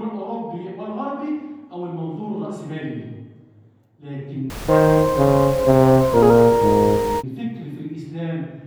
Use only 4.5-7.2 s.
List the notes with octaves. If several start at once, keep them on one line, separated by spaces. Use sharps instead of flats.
D#3 C5
C#3
C3
A#2 A#4
G#4
A#4
G#2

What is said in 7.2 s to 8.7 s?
الفكر في الإسلام